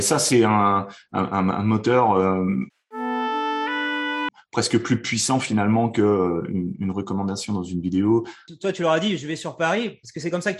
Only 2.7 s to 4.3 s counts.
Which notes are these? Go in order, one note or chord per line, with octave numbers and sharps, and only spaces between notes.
B3 A4
D4
B4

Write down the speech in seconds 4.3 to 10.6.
presque plus puissant finalement que euh, une, recommandation dans une vidéo. Toi tu leur as dit je vais sur Paris parce que c'est comme ça que